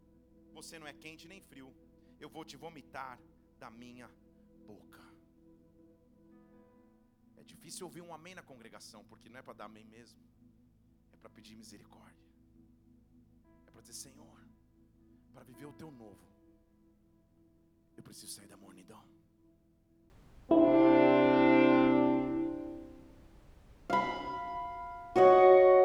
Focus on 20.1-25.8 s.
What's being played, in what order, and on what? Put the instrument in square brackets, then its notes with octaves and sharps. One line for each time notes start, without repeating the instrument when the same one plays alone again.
[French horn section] C3 C4 D4 [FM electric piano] E4
[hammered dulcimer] F5 B5
F#4 C#5 D#5 F#5